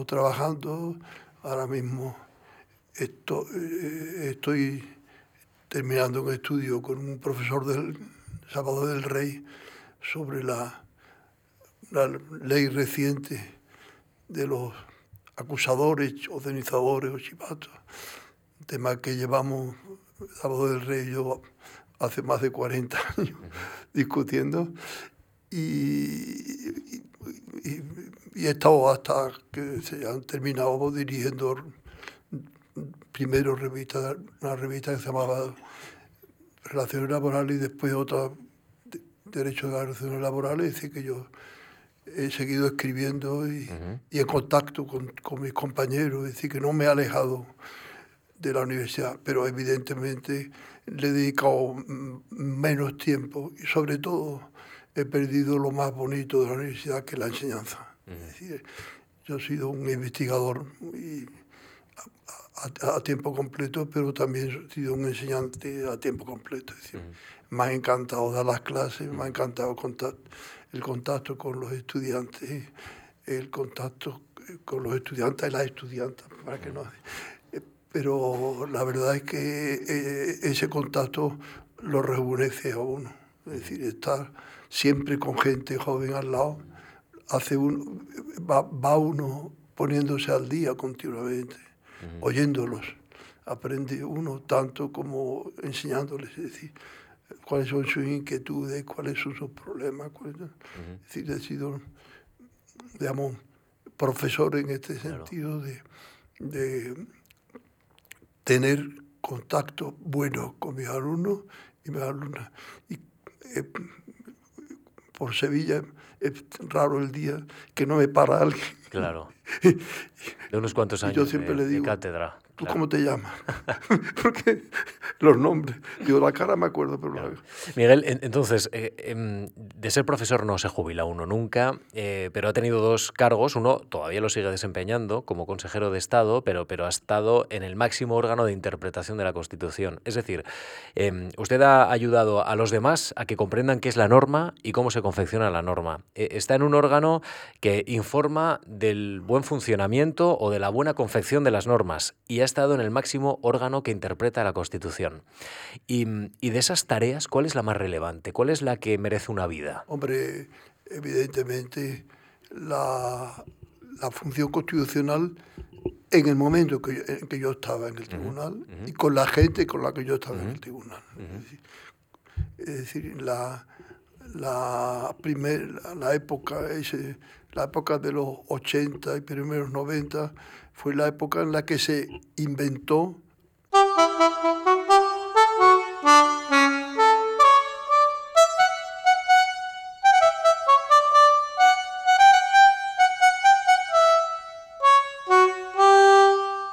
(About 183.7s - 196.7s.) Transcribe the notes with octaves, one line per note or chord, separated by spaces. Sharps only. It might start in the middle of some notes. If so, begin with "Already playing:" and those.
G4
E4
E4
E4
F#4
G4
A4
F#4
D4
C#4
A4
D5
C#5
D5
E5
F#5
F#5
F#5
G5
F#5
E5
E5
C#5
D5
D5
F#5
F#5
G5
F#5
G5
F#5
F#5
G5
F#5
E5
C#5
F#4
G4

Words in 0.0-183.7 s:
trabajando. Ahora mismo estoy, estoy terminando un estudio con un profesor del Salvador del Rey sobre la, la ley reciente de los acusadores, ocenizadores o chivatos, un tema que llevamos Salvador del Rey y yo hace más de 40 años discutiendo y, y, y, he estado hasta que se han terminado dirigiendo primero revista, una revista que se llamaba Relaciones Laborales y después otra Derecho de las Relaciones Laborales, es decir, que yo he seguido escribiendo y, uh -huh. y en contacto con, con, mis compañeros, es decir, que no me he alejado de la universidad, pero evidentemente le he dedicado menos tiempo y sobre todo he perdido lo más bonito de la universidad, que es la enseñanza. Uh -huh. Es decir, yo he sido un investigador y a, a, a, tiempo completo, pero también he sido un enseñante a tiempo completo. Es decir, uh -huh. me ha encantado dar las clases, uh -huh. me ha encantado contar, el contacto con los estudiantes, el contacto con los estudiantes y las estudiantes, para que no pero la verdad es que eh, ese contacto lo rejuvenece a uno. Es decir, estar siempre con gente joven al lado, hace uno, va, va uno poniéndose al día continuamente, uh -huh. oyéndolos. Aprende uno tanto como enseñándoles, es decir, cuáles son sus inquietudes, cuáles son sus problemas. Cuáles, uh -huh. Es decir, he sido, digamos, profesor en este sentido claro. de, de tener contacto bueno con mis alumnos y mis alumnas. Y eh, por Sevilla es raro el día que no me para alguien. Claro. De unos cuantos años yo siempre de, le digo, cátedra. ¿Tú cómo te llamas? Porque los nombres, digo, la cara me acuerdo, pero claro. Miguel, entonces, eh, em, de ser profesor no se jubila uno nunca, eh, pero ha tenido dos cargos. Uno todavía lo sigue desempeñando como consejero de Estado, pero, pero ha estado en el máximo órgano de interpretación de la Constitución. Es decir, eh, usted ha ayudado a los demás a que comprendan qué es la norma y cómo se confecciona la norma. Eh, está en un órgano que informa del buen funcionamiento o de la buena confección de las normas y ha estado en el máximo órgano que interpreta la Constitución. Y, y, de esas tareas, ¿cuál es la más relevante? ¿Cuál es la que merece una vida? Hombre, evidentemente la, la función constitucional en el momento que yo, en que yo estaba en el tribunal uh -huh. y con la gente con la que yo estaba uh -huh. en el tribunal. Es decir, es decir la, la, primer, la, la época, ese, la época de los 80 y primeros 90 fue la época en la que se inventó